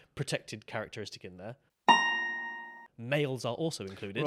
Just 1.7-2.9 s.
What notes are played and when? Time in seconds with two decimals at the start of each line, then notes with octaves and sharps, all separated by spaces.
1.88 A#5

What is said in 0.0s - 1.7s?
protected characteristic in there.